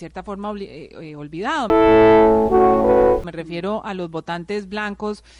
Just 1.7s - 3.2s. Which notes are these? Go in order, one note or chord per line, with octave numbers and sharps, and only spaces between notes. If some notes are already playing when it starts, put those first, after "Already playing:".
Already playing: E4 A4
A2 A3 C#4
A2 A3 C#4 F#4
F#4 B4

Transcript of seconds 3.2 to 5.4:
Me refiero a los votantes blancos,